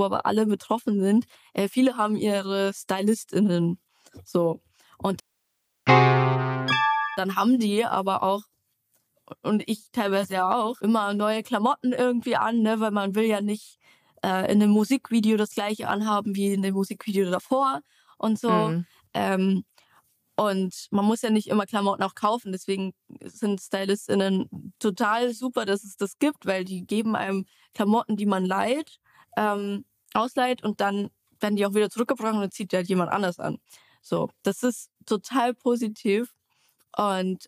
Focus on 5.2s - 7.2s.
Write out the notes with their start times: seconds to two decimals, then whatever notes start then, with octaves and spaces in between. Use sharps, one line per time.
5.89 C3 F#4 G#4 C5 D#6
6.68 A5 D6 G#6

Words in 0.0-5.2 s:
aber alle betroffen sind. Äh, viele haben ihre StylistInnen. So. Und